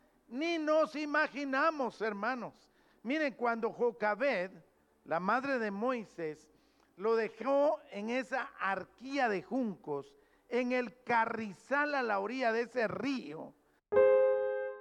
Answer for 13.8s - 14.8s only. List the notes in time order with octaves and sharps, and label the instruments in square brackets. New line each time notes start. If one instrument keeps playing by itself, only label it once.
[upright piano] G#4 C5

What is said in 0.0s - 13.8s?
ni nos imaginamos, hermanos. Miren, cuando Jocabed, la madre de Moisés, lo dejó en esa arquía de juncos, en el carrizal a la orilla de ese río.